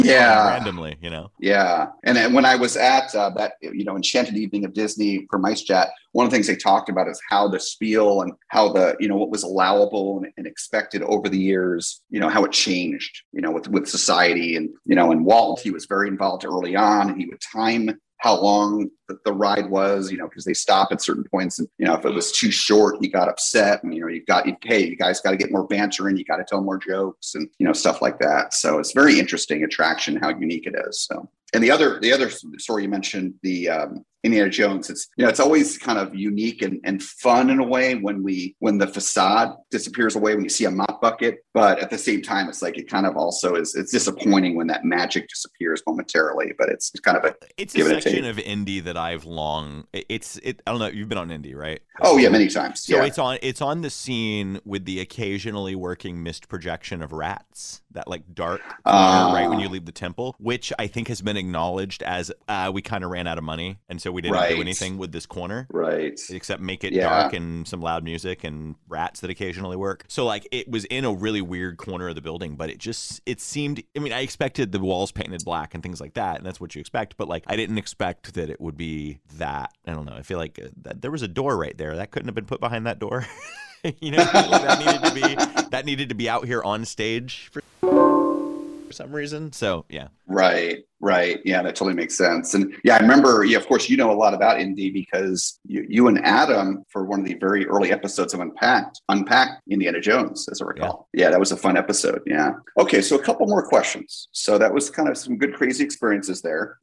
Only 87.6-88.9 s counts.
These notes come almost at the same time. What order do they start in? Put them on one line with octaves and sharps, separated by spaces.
F#4 C#5 D4 C5 E4